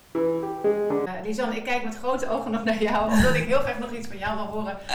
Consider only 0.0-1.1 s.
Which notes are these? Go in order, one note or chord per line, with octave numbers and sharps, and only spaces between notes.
E3
G4
G#3
D3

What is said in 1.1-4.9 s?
Lisanne, ik kijk met grote ogen nog naar jou, omdat ik heel graag nog iets van jou wil horen